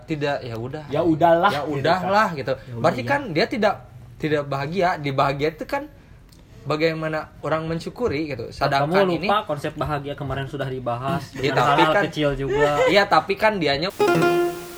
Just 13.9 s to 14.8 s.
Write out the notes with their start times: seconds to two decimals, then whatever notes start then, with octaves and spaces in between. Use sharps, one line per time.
14.00 G#4
14.08 F4
14.15 E3
14.22 F4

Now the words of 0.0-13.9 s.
tidak ya udah. Ya udahlah. ya gitu udah kan. lah gitu berarti kan dia tidak tidak bahagia di bahagia itu kan bagaimana orang mensyukuri gitu. Sedangkan kamu ini lupa konsep bahagia kemarin sudah dibahas. Ya, tapi hal kan- kecil juga. Iya tapi kan dianya